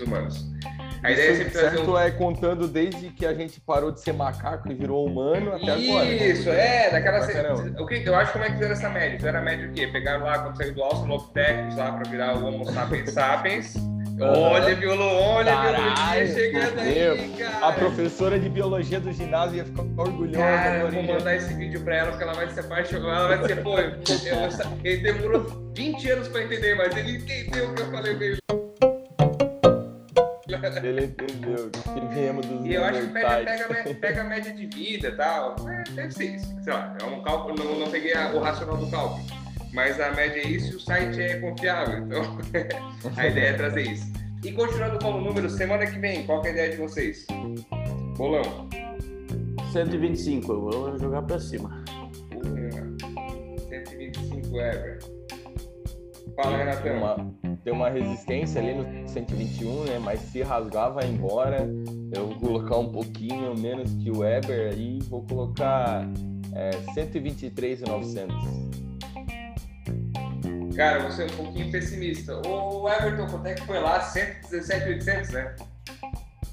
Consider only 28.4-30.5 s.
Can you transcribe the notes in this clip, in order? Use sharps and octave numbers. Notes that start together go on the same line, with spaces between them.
G#3
C4
D2 D3
C#4
A#1 A#2 C5 D#5
B4 F5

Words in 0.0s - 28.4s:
humanos. A ideia é sempre trazer um... é contando desde que a gente parou de ser macaco e virou humano até Isso, agora. Né? Isso, é, daquela. O que, eu acho como é que fizeram essa média? Fizeram a média o quê? Pegaram lá quando saiu do Australopithecus lá para virar o Homo sapiens sapiens. Olha, violão, olha, biologia chegando aí, cara. A professora de biologia do ginásio ia ficar orgulhosa. Cara, eu vou mandar esse vídeo pra ela, porque ela vai se apaixonar. Ela vai ser, pô, ele demorou 20 anos pra entender, mas ele entendeu o que eu falei pra ele